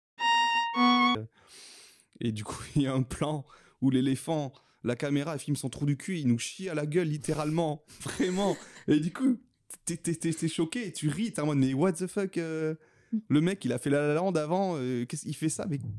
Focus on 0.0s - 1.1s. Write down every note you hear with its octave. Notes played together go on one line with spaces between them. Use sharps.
A#5
B3 C#6